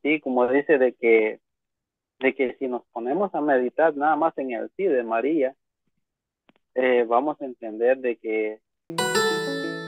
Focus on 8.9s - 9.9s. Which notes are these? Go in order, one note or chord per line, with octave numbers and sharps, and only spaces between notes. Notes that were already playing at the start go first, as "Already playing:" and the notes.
Already playing: E3
F#4 B4
G3 A4
E3
C#4
E3